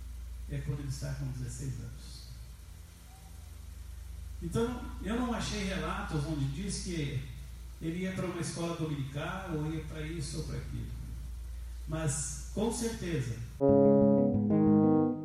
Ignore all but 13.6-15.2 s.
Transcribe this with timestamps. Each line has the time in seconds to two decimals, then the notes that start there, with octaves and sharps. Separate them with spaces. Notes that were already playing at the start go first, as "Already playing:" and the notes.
Already playing: C#3
13.69 G#2
13.85 G#3
14.02 G#2
14.18 B3
14.34 G#2
14.50 D#3 G#3
14.67 G#2
14.83 B3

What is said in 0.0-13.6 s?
é quando ele está com 16 anos. Então, eu não achei relatos onde diz que ele ia para uma escola dominical ou ia para isso ou para aquilo. Mas, com certeza,